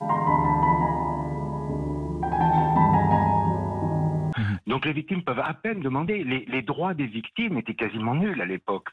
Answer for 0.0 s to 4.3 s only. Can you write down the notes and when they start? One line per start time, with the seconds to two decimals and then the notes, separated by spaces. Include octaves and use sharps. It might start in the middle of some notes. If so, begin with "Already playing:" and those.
Already playing: D3 G#3 F5 G5 A5 B5
0.09 A#5 C6
0.27 D2 A5 B5
0.45 A5 B5
0.62 F3 A5 B5
0.81 G#5 A#5
0.99 D3
1.34 G#3
1.69 D2
2.04 F3
2.23 G5
2.32 G#5
2.40 D#3 G5 A5
2.58 G5 A5
2.76 G2 A5 B5
2.93 G#5 A#5
3.11 G2 G#5 A#5
3.47 F#3
3.82 D#3